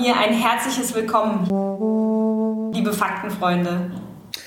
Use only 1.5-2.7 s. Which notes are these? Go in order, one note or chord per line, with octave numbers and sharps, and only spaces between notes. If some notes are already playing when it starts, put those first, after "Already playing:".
Already playing: G3
A3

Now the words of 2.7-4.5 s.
liebe Faktenfreunde.